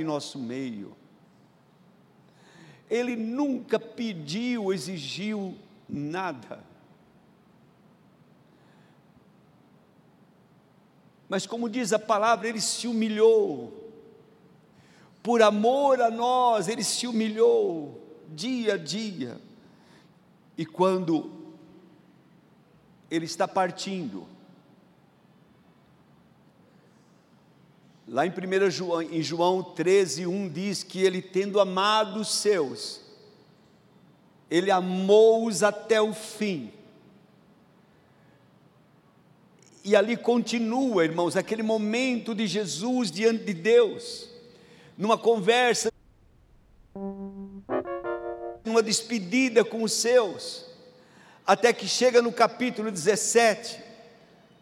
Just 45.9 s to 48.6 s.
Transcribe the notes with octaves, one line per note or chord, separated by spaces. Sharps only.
G3
C4 E4 F#4 G#4 D5 D#5
F4 C#5
F4 A#4 D5 D#5 F5